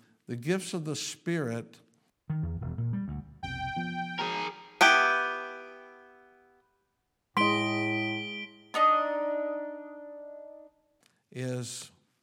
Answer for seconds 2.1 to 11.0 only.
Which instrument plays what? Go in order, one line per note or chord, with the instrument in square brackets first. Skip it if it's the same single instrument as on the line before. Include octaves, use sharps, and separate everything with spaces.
[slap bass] D#3
E2
E1
A#2
G3
D2
[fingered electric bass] F1 B1 C3 [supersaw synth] G5
[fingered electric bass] F3 B3
[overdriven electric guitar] G#4 A#4
[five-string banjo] B3 E4 G4
[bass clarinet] A2 [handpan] G#3 D#5 [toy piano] C6 [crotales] B6 D7 G7
[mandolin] D4 D#4 D#5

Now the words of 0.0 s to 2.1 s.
The gifts of the Spirit